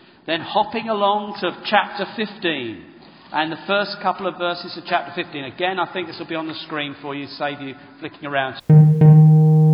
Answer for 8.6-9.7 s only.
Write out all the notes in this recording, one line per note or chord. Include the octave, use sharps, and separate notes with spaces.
D#3
D#3